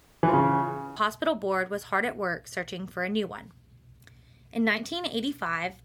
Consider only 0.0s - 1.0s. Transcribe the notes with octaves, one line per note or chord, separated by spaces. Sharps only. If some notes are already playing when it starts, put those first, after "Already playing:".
E3
F4
C#3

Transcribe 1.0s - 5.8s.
hospital board was hard at work searching for a new one. In 1985,